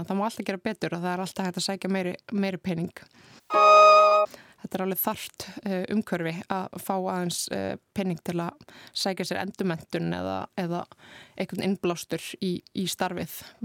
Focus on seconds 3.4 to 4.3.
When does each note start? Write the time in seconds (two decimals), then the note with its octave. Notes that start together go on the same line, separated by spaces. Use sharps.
3.54 G#3 C#5 D#5 D#6